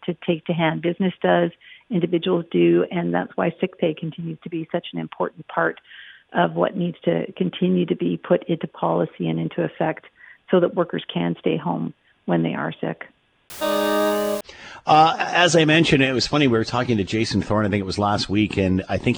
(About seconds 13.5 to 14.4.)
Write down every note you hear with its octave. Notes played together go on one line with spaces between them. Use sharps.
G#3 D#4 D5